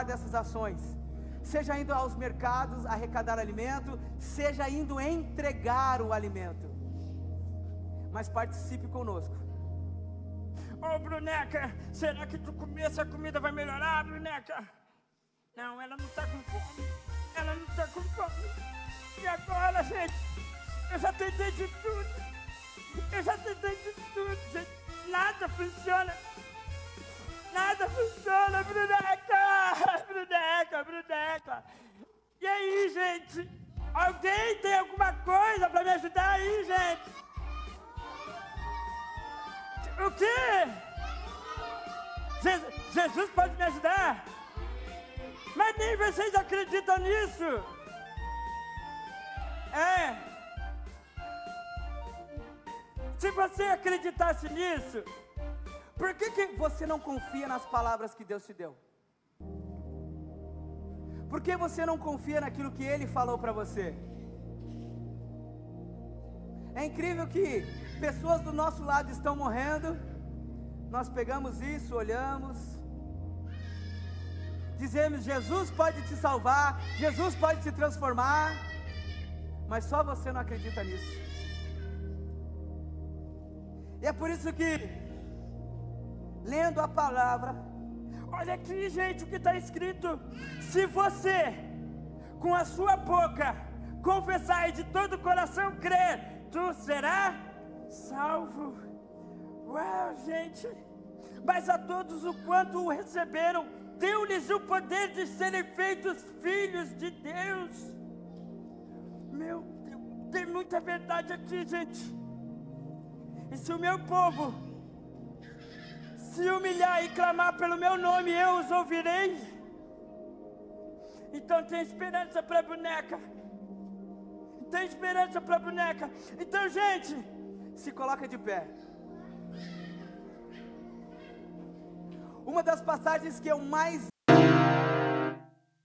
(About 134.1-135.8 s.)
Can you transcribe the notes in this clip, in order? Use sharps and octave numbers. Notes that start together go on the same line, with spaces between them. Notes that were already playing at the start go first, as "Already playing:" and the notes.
C3 D#3 E4 F5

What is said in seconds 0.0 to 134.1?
dessas ações. Seja indo aos mercados arrecadar alimento, seja indo entregar o alimento. Mas participe conosco. Ô Bruneca, será que tu comer essa comida vai melhorar, Bruneca? Não, ela não tá com fome. Ela não tá com fome. E agora, gente? Eu já tentei de tudo. Eu já tentei de tudo, gente. Nada funciona. Nada funciona, Bruneca! Bruneca, Bruneca! E aí, gente? Alguém tem alguma coisa para me ajudar aí, gente? O quê? Je- Jesus pode me ajudar? Mas nem vocês acreditam nisso! É! Se você acreditasse nisso, Por que, que você não confia nas palavras que Deus te deu? Por que você não confia naquilo que Ele falou para você? É incrível que pessoas do nosso lado estão morrendo, nós pegamos isso, olhamos, dizemos: Jesus pode te salvar, Jesus pode te transformar, mas só você não acredita nisso. E é por isso que, lendo a palavra, olha aqui, gente, o que está escrito: se você, com a sua boca, confessar e de todo o coração crer, tu será salvo. Uau, gente! Mas a todos o quanto o receberam, deu-lhes o poder de serem feitos filhos de Deus. Meu Deus, tem muita verdade aqui, gente. E se o meu povo se humilhar e clamar pelo meu nome, eu os ouvirei. Então tem esperança para a boneca. Tem esperança para a boneca. Então, gente, se coloca de pé. Uma das passagens que eu mais